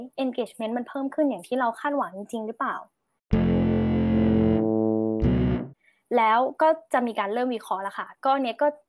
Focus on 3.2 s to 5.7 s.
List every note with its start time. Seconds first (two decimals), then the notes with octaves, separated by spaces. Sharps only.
3.33 F1 F2 A3
4.11 A2
5.22 C#2 B2 F#3